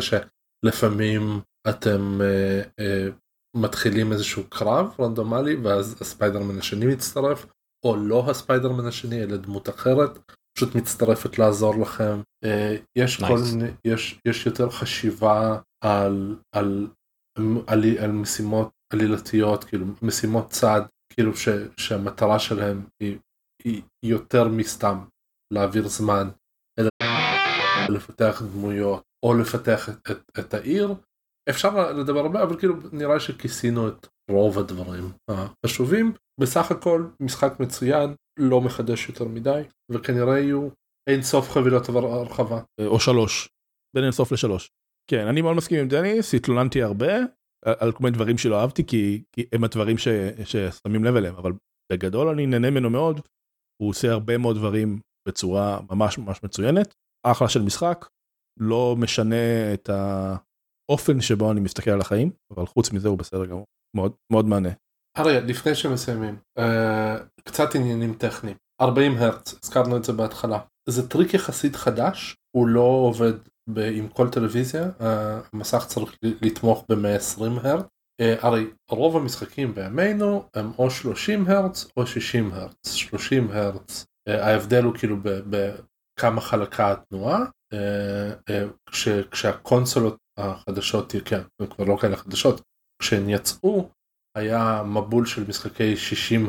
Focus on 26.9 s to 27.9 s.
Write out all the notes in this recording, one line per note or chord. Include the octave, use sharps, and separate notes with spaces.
A#2
D#3 B3
G4
F4 G#4
B4 D5
D2 G2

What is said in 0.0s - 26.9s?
שלפעמים אתם אה, אה, מתחילים איזשהו קרב רנדומלי ואז הספיידרמן השני מצטרף או לא הספיידרמן השני אלא דמות אחרת פשוט מצטרפת לעזור לכם אה, יש כל Nice. מיני יש יש יותר חשיבה על על על, על משימות עלילתיות כאילו משימות צד כאילו ש, שהמטרה שלהם היא, היא יותר מסתם להעביר זמן אלא